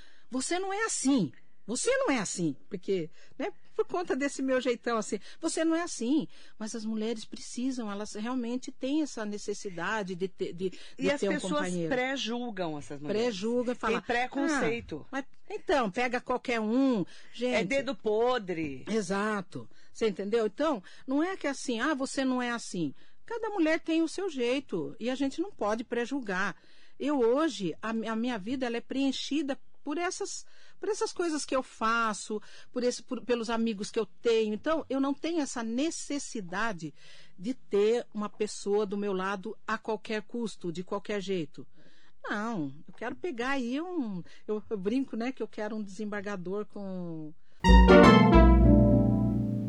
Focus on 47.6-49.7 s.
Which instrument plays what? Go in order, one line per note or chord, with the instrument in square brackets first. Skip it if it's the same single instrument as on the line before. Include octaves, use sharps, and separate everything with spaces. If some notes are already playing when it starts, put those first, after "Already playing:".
[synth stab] A1 A#5 [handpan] F#3 B4
[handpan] F#3 A#3 B3 [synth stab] D4 F#4 A#4
[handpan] B2 G#3 A#3 [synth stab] E3 A4 C6
[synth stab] A#1 E4
[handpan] A#2 G#3 D4
C4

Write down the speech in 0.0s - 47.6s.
Você não é assim. Você não é assim, porque, né, por conta desse meu jeitão assim, você não é assim, mas as mulheres precisam, elas realmente têm essa necessidade de ter, de, de E as ter um pessoas companheiro pré-julgam essas mulheres. pré-julga e fala. Tem preconceito. "Ah, mas, então, pega qualquer um. Gente. É dedo podre. Exato. Você entendeu? Então, não é que assim, ah, você não é assim. Cada mulher tem o seu jeito e a gente não pode pré-julgar. Eu hoje, a, a minha vida ela é preenchida por essas, por essas coisas que eu faço, por esse, por- pelos amigos que eu tenho. Então, eu não tenho essa necessidade de ter uma pessoa do meu lado a qualquer custo, de qualquer jeito. Não, eu quero pegar aí um. Eu, eu brinco, né, que eu quero um desembargador com